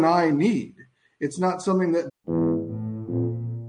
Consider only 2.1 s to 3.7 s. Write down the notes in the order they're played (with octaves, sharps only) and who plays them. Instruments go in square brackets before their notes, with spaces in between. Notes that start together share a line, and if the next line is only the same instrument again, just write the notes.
[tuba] E2 [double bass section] G#2
[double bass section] A2
[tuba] F2 [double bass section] A#2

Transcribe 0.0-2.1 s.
and I need. It's not something that,